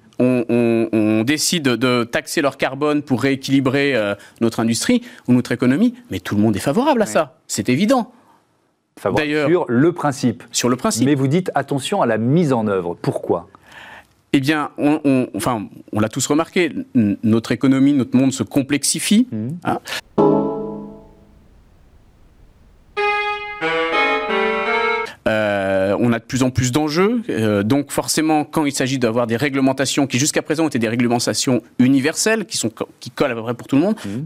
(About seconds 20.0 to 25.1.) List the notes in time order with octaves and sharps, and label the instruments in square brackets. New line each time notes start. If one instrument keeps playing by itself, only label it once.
[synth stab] D#3 G#3 C#4 E4 A4
[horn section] G#4
E3
C4 C#4 G#4 A4 D#5
G3 A3
A#3 A4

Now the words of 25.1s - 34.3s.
Euh, on a de plus en plus d'enjeux. Euh, donc, forcément, quand il s'agit d'avoir des réglementations qui, jusqu'à présent, étaient des réglementations universelles, qui, sont, qui collent à peu près pour tout le monde, mmh.